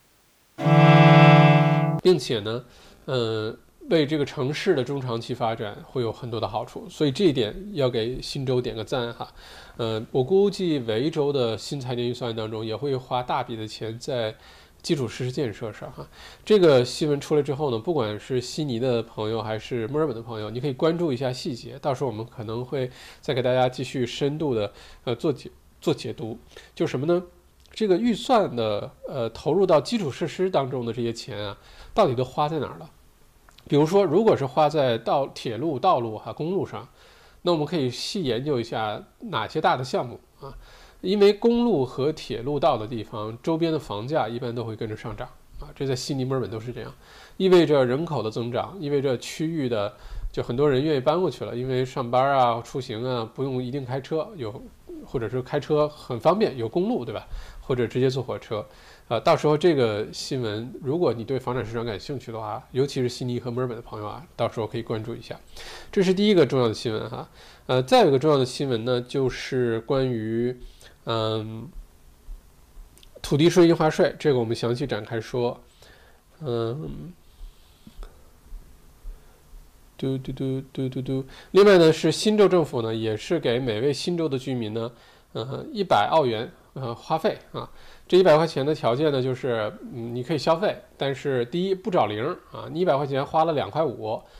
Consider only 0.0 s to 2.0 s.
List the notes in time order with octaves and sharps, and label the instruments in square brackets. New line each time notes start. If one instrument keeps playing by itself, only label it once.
[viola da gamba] D3 E3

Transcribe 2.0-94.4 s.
并且呢，嗯。为这个城市的中长期发展会有很多的好处，所以这一点要给新州点个赞哈。呃，我估计维州的新财年预算当中也会花大笔的钱在基础设施建设上哈。这个新闻出来之后呢，不管是悉尼的朋友还是墨尔本的朋友，你可以关注一下细节，到时候我们可能会再给大家继续深度的呃做解做解读。就什么呢？这个预算的呃投入到基础设施当中的这些钱啊，到底都花在哪儿了？比如说，如果是花在道铁路、道路哈公路上，那我们可以细研究一下哪些大的项目啊。因为公路和铁路到的地方，周边的房价一般都会跟着上涨啊，这在悉尼、墨尔本都是这样，意味着人口的增长，意味着区域的就很多人愿意搬过去了，因为上班啊、出行啊不用一定开车，有或者是开车很方便，有公路对吧？或者直接坐火车，啊，到时候这个新闻，如果你对房产市场感兴趣的话，尤其是悉尼和墨尔本的朋友啊，到时候可以关注一下，这是第一个重要的新闻哈，呃，再有一个重要的新闻呢，就是关于。嗯，土地税、印花税，这个我们详细展开说。嗯，嘟嘟嘟嘟嘟嘟。另外呢，是新州政府呢，也是给每位新州的居民呢，呃，一百澳元呃花费啊。这一百块钱的条件呢，就是嗯，你可以消费，但是第一不找零啊，你一百块钱花了两块五，